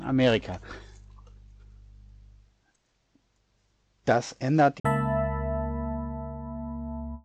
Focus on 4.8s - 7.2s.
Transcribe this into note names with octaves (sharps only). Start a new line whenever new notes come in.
C#2 A#3 E5 A5 B5